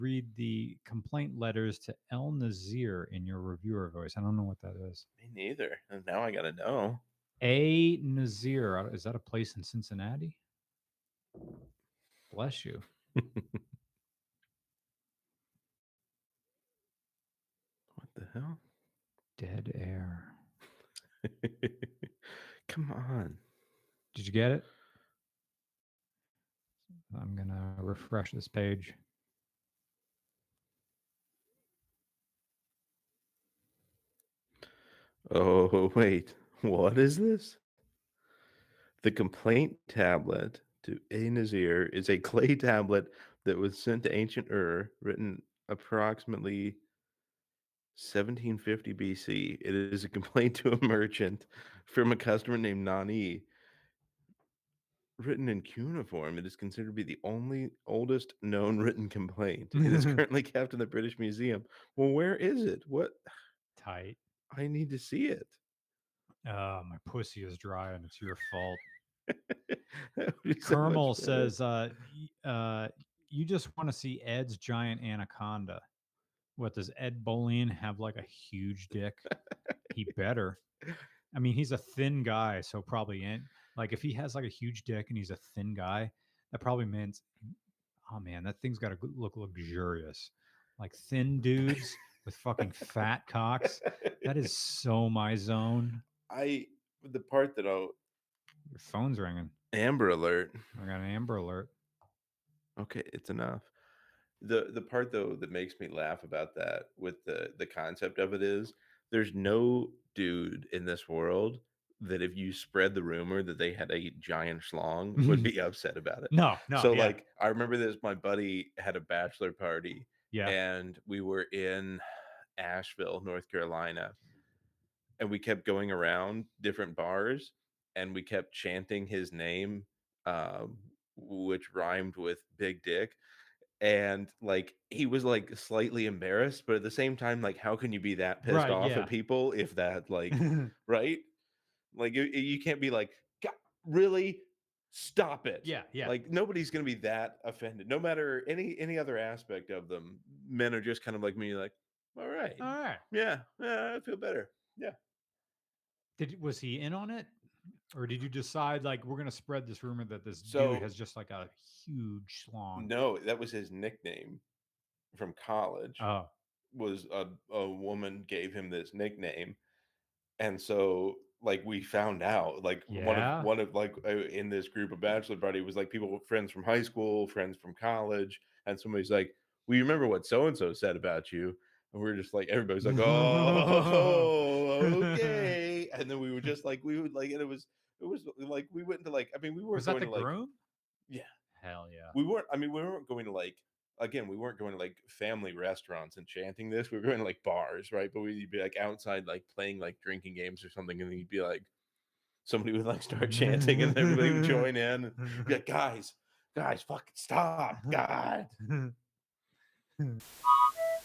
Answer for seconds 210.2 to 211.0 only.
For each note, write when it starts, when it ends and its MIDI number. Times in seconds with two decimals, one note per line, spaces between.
210.44 210.65 83
210.44 210.65 85
210.44 210.65 87
210.75 210.93 76